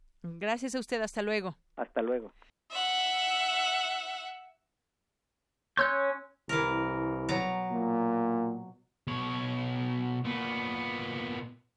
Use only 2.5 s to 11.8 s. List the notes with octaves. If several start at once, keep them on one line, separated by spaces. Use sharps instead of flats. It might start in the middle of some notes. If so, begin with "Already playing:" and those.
E5 F#5
C#4 C#5 C6 E6 F#6 G6
C2 E3 A#4
B2 F#3 A#5
A#2
B2 C#5
A#2 B3